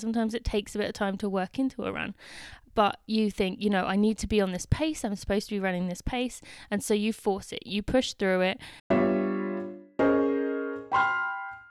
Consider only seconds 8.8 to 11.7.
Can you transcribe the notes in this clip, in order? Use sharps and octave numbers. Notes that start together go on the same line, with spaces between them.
G3 B3 D4 F4 C#5 E5
C#4 G#4 A#4 C5 D#5
G5 B5 C6 F6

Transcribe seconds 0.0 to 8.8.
Sometimes it takes a bit of time to work into a run but you think, you know, I need to be on this pace, I'm supposed to be running this pace. And so you force it, you push through it,